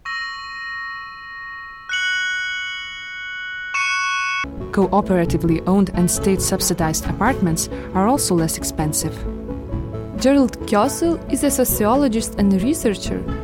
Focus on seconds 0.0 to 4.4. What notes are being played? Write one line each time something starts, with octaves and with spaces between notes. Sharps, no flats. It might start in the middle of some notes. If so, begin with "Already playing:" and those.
C#6 E6 A#6 D#7
F#6 C#7 F#7
C#6 F#6 C#7 E7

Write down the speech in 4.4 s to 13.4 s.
Cooperatively owned and state subsidized apartments are also less expensive. Gerald Kössl is a sociologist and researcher